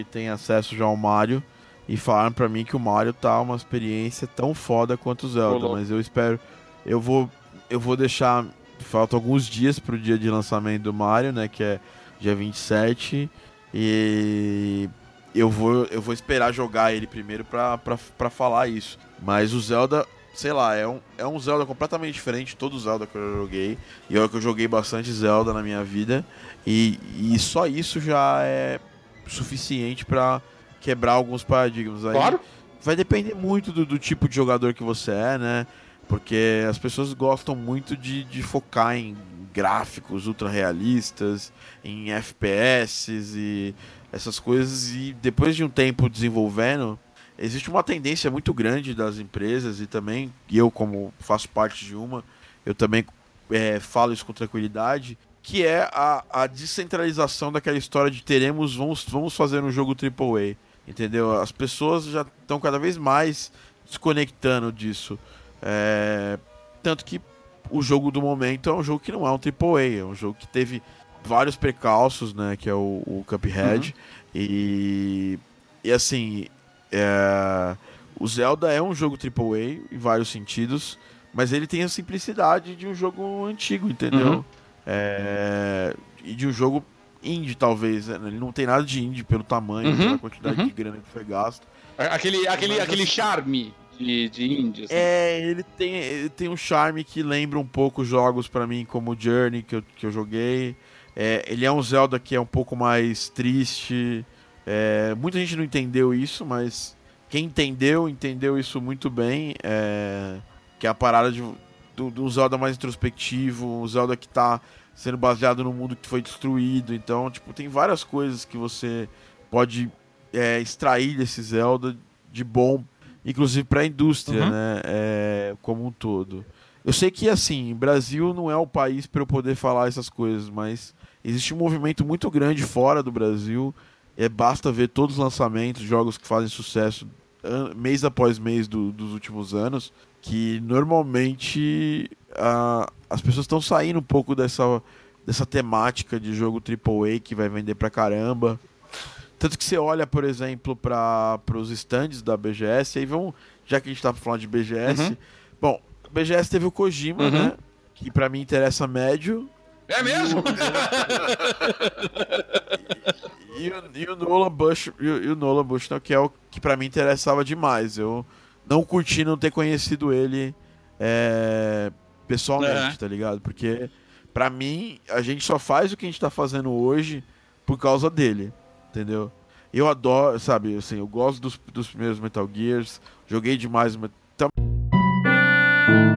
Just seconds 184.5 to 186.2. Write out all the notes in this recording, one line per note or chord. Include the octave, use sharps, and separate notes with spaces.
A#1
C3 F#3 G3 B5
C4 D4
A2 D#3